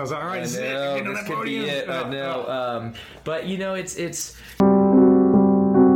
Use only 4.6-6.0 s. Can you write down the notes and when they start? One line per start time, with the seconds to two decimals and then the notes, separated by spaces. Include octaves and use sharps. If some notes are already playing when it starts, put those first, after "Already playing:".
Already playing: G3 C4 F#4
4.92 C4 F#4
5.33 G3
5.74 C4 F#4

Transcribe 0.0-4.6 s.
I was like, all right, I this is it. know, Get on this could be podium. it. Oh, I know. oh. Um, but you know, it's it's